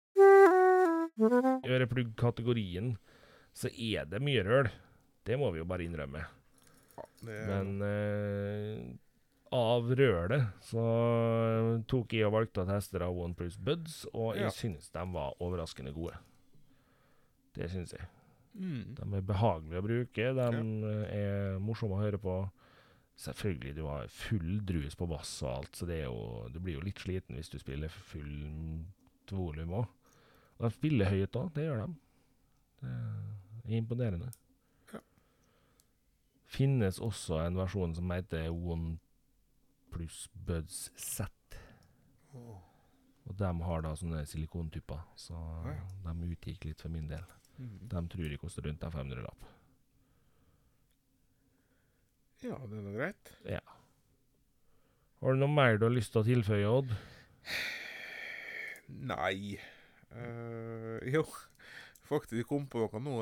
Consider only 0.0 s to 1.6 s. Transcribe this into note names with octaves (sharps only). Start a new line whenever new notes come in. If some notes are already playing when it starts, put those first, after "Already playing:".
G4
E4
F#4
E4
A3
B3
C4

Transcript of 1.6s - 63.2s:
i ørepluggkategorien så er det mye røl. Det må vi jo bare innrømme. Ja, det, Men eh, av rølet så tok jeg og valgte å teste da OnePlus Buds, og jeg Ja. synes de var overraskende gode. Det synes jeg. mm. De er behagelige å bruke, de er morsomme å høre på. Selvfølgelig, du har full drus på bass og alt, så det er jo, du blir jo litt sliten hvis du spiller full volum òg. Og de spiller høyt òg, det gjør de. Det er imponerende. Ja. Finnes også en versjon som heter OnePlus Buds Z. Oh. Og de har da sånne silikontyper, så Ja. de utgikk litt for min del. Mm. De tror jeg koster rundt en 500-lapp. Ja, det er nå greit. Ja. Har du noe mer du har lyst til å tilføye, Odd? Nei Uh, Jo, faktisk kom på noe nå.